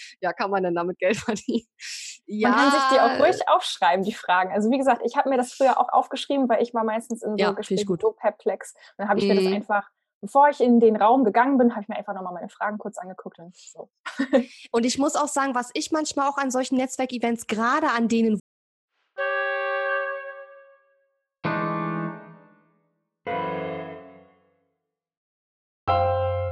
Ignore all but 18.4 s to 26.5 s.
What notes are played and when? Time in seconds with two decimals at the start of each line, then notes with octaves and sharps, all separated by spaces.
19.18 G4 C#5
21.45 E3 G#3 A3 D4 D#4
23.27 F#2 E3 A4 B4 C5 F5 B5
25.88 F#2 C5 F5 G5 C6 E6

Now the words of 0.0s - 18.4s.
ja, kann man denn damit Geld verdienen? Ja. Man kann sich die auch ruhig aufschreiben, die Fragen. Also wie gesagt, ich habe mir das früher auch aufgeschrieben, weil ich war meistens in so ja, Gesprächen so perplex. Dann habe ich mir das mhm. einfach bevor ich in den Raum gegangen bin, habe ich mir einfach nochmal meine Fragen kurz angeguckt und so. Und ich muss auch sagen, was ich manchmal auch an solchen Netzwerkevents, gerade an denen,